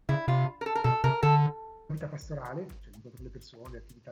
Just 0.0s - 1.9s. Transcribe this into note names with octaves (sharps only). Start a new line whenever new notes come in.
C#3 E4
C3 F4
A#4
A4
A#4
B2 A4
C3 A#4
D3 A4